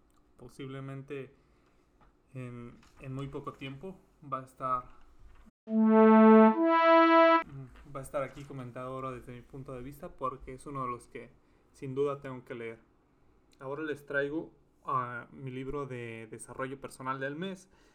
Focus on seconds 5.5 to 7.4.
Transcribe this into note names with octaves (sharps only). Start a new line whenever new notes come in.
A3
E4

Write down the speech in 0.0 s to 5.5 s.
Posiblemente en, muy poco tiempo va a estar